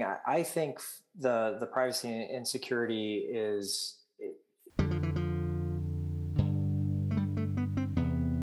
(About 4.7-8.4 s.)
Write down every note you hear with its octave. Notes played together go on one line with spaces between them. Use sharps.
F2 D3 G3
F3
E3
F3
G2 D3
A3
G3
A3
B3
C4
E2 C3 B3